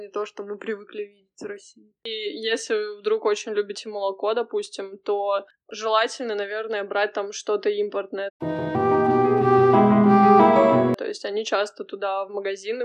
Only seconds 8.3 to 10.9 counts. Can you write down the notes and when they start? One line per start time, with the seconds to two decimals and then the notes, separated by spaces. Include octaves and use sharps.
8.42 E3 D#4
8.59 E3
8.75 A#2 G4
8.91 D#4
9.08 B2 G4
9.24 G#4
9.40 B2 G4
9.57 B2
9.73 G#3 E4
9.90 G#3
10.06 G3 G4
10.23 G#4
10.39 A#3 E4
10.56 C#5
10.72 B2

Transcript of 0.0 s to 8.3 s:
не то, что мы привыкли видеть в России. И если вы вдруг очень любите молоко, допустим, то желательно, наверное, брать там что-то импортное.